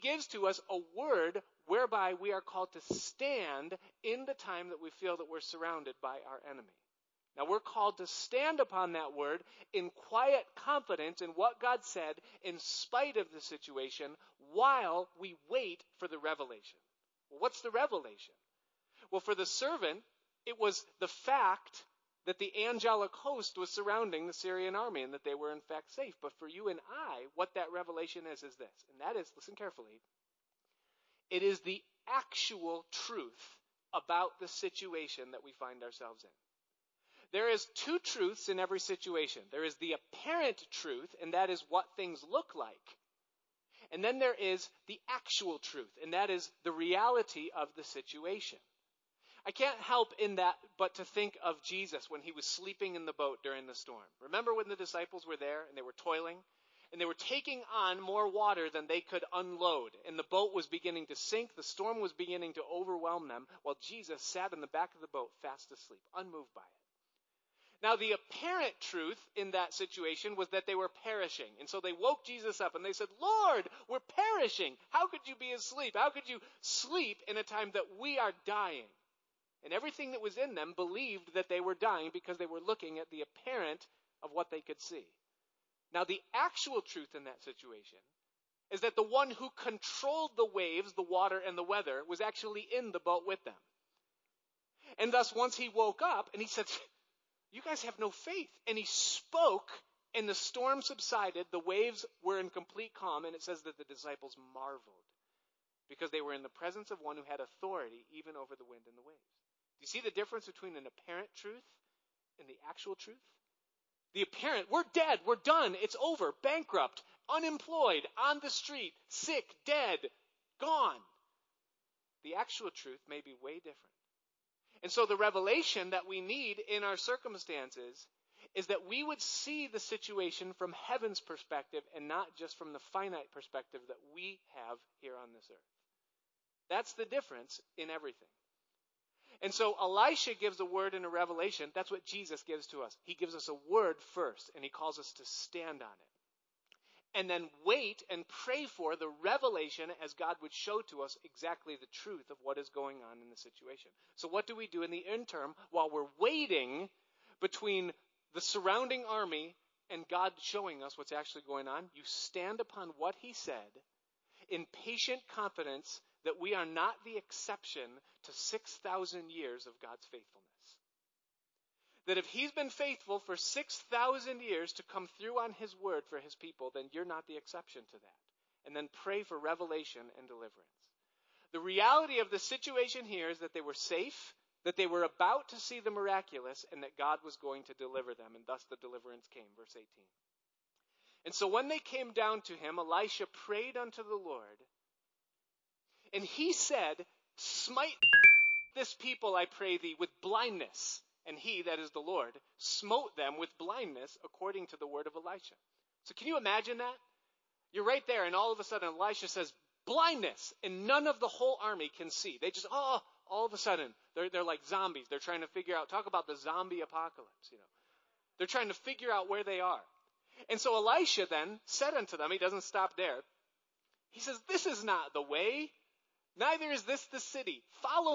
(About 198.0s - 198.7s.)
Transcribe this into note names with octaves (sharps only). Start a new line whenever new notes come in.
F7
G#6
D7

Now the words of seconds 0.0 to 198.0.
gives to us a word whereby we are called to stand in the time that we feel that we're surrounded by our enemy. Now we're called to stand upon that word in quiet confidence in what God said in spite of the situation while we wait for the revelation. Well, what's the revelation? Well, for the servant, it was the fact that the angelic host was surrounding the Syrian army and that they were in fact safe. But for you and I, what that revelation is, is this. And that is, listen carefully, it is the actual truth about the situation that we find ourselves in. There is two truths in every situation. There is the apparent truth, and that is what things look like. And then there is the actual truth, and that is the reality of the situation. I can't help in that but to think of Jesus when he was sleeping in the boat during the storm. Remember when the disciples were there and they were toiling? And they were taking on more water than they could unload. And the boat was beginning to sink. The storm was beginning to overwhelm them while Jesus sat in the back of the boat fast asleep, unmoved by it. Now, the apparent truth in that situation was that they were perishing. And so they woke Jesus up and they said, Lord, we're perishing. How could you be asleep? How could you sleep in a time that we are dying? And everything that was in them believed that they were dying because they were looking at the apparent of what they could see. Now, the actual truth in that situation is that the one who controlled the waves, the water, and the weather was actually in the boat with them. And thus, once he woke up and he said, You guys have no faith. And he spoke, and the storm subsided. The waves were in complete calm, and it says that the disciples marveled because they were in the presence of one who had authority even over the wind and the waves. Do you see the difference between an apparent truth and the actual truth? The apparent, we're dead, we're done, it's over, bankrupt, unemployed, on the street, sick, dead, gone. The actual truth may be way different. And so the revelation that we need in our circumstances is that we would see the situation from heaven's perspective and not just from the finite perspective that we have here on this earth. That's the difference in everything. And so Elisha gives a word in a revelation. That's what Jesus gives to us. He gives us a word first, and he calls us to stand on it and then wait and pray for the revelation as God would show to us exactly the truth of what is going on in the situation. So what do we do in the interim while we're waiting between the surrounding army and God showing us what's actually going on? You stand upon what he said in patient confidence that we are not the exception to 6,000 years of God's faithfulness that if he's been faithful for 6,000 years to come through on his word for his people, then you're not the exception to that. And then pray for revelation and deliverance. The reality of the situation here is that they were safe, that they were about to see the miraculous, and that God was going to deliver them, and thus the deliverance came. Verse 18. And so when they came down to him, Elisha prayed unto the Lord, and he said, Smite